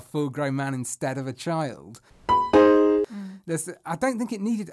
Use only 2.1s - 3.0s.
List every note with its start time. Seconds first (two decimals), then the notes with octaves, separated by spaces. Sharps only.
2.29 B5
2.53 D#4 G#4 C5